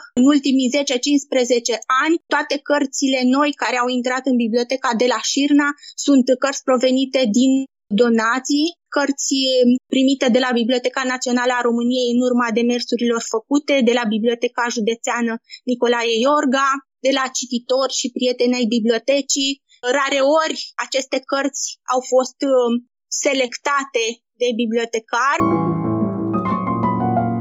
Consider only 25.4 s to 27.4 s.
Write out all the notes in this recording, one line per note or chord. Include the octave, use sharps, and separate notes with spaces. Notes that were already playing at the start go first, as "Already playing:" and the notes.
Already playing: A2 E3 G3 C6 C#6
E3
E3
A2
G3
A2
F#3 D#6
C6
F#3 C#6
A#2 C6
F#3 B5
A#2 F#5
A#2 F5